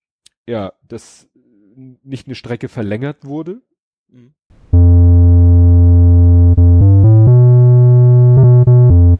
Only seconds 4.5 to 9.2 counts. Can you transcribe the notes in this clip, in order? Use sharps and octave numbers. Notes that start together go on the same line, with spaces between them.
F2
F2
G2
A2
B2
C3
B2
B2
F2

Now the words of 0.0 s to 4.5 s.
ja, dass nicht eine Strecke verlängert wurde Mhm.